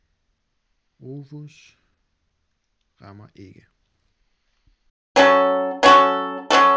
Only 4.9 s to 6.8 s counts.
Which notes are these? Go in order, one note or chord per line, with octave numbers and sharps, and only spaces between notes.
F#3 C#4 F#4 A4
F#3 C#4 F#4 A4
F#3 C#4 F#4 A4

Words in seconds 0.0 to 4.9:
Rufus rammer ikke.